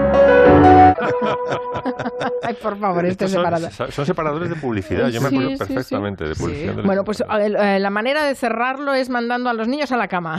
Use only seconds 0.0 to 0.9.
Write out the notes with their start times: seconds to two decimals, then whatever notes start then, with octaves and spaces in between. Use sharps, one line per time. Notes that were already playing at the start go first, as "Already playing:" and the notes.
Already playing: C#2 C#3 F#3 C#4
0.14 C#4
0.28 B4
0.44 F#2 D3 F#3
0.64 F#4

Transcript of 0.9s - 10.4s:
Ay, por favor, este Estos son, separado. son separadores de publicidad, yo me Sí, acuerdo sí, sí. perfectamente de publicidad. Bueno, pues el- eh, la manera de cerrarlo es mandando a los niños a la cama.